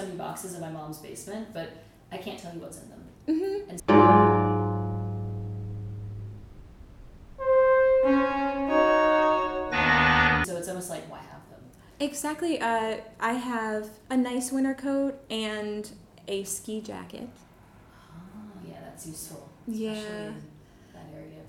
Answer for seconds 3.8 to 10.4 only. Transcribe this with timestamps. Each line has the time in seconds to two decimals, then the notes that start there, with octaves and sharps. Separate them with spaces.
3.88 G#2 F#3 F4 D5
7.40 C5
8.04 C#4
8.68 D#4 F#4 C#5
9.72 D#2 D#3 B3 D4 B4 A#6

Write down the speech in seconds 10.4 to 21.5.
so it's almost like, why have them? Exactly. Uh, I have a nice winter coat and a ski jacket. Oh, yeah, that's useful. Yeah. Especially in that area of